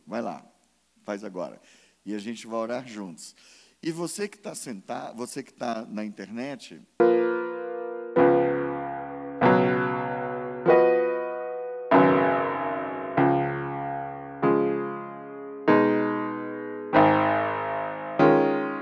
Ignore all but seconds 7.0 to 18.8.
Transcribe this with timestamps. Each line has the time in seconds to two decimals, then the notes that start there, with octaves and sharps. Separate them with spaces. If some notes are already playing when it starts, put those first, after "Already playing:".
Already playing: F3 A#3 F4 B4
8.16 C#2 C#3 F3 B3
9.41 C#2 B2 F#3
10.66 F3 B3 F#4 B4 D#5
11.91 G#1 F#2 C#3 F#3 B3
13.17 C#2 C#3 F3
14.42 C#3 F3 G#3
15.68 B2 G#3 D#4
16.93 G#1 G#2 D#3
18.19 D#3 G#3 C#4 F4